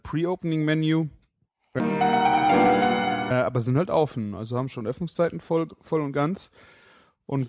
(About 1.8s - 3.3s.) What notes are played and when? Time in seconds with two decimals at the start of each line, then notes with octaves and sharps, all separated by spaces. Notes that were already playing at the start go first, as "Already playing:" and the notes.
Already playing: D#3 G3 A#3 D#4
2.01 F#5
2.13 F#5
2.25 G5
2.38 F#5
2.49 A#2 G3 B3 D4 F5
2.65 F#5
2.82 F#5